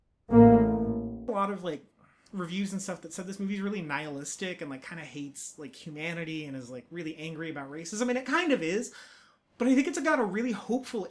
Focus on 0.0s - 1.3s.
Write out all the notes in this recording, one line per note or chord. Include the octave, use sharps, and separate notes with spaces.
A1 A2 A#3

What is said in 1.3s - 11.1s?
lot of like reviews and stuff that said this movie's really nihilistic and like kind of hates like humanity and is like really angry about racism. And it kind of is, but I think it's got a really hopeful